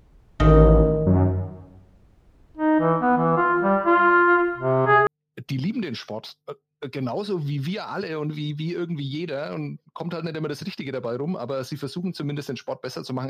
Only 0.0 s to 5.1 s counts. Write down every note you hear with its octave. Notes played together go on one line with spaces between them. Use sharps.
A1 D#3
F#2
D#4
E3
B3
E3
F4
G3
F4
C3
G#4